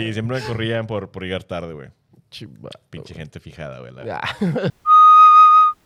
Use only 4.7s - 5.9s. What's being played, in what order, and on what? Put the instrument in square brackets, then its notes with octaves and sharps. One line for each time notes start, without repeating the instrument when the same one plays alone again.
[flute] D#6